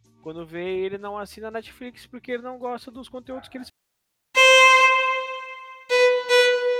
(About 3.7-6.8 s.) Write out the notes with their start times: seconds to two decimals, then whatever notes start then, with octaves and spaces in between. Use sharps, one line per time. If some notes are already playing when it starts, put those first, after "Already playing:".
4.36 C5
5.90 B4
6.29 B4